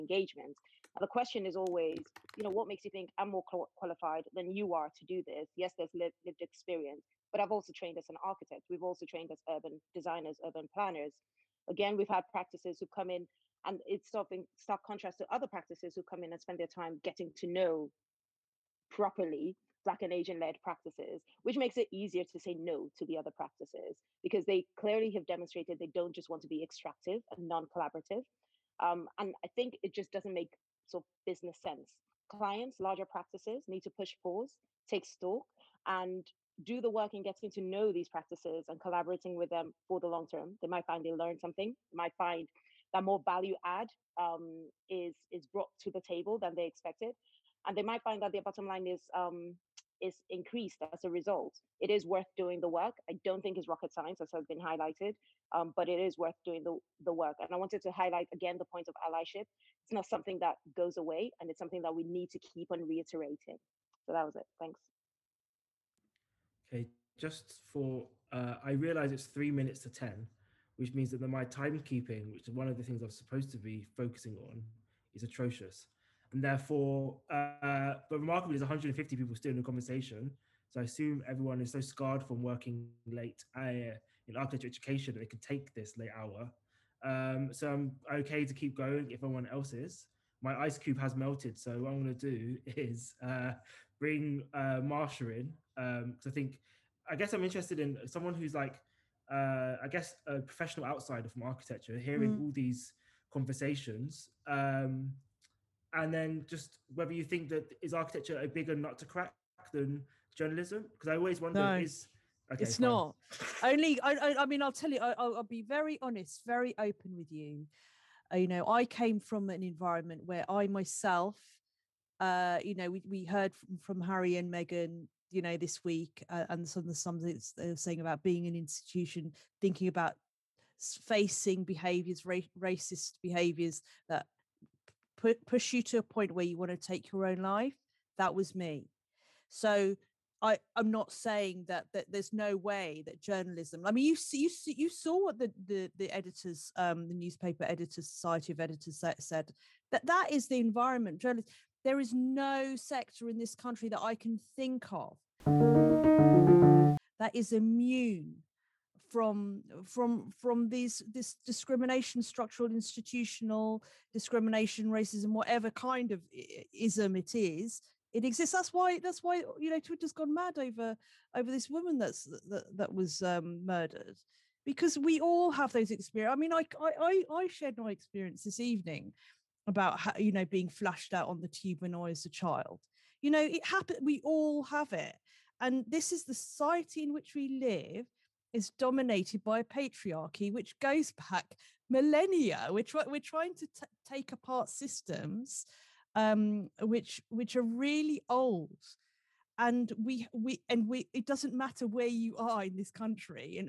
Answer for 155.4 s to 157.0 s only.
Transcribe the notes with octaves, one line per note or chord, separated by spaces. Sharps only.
D3
A#3
D#4
D#4
D#4
D3
F3
F3
D3